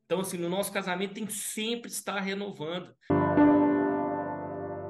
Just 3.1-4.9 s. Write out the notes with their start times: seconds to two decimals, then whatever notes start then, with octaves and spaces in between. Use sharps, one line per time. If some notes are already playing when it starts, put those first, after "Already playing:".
Already playing: G1 G2 F3 D4
3.37 D4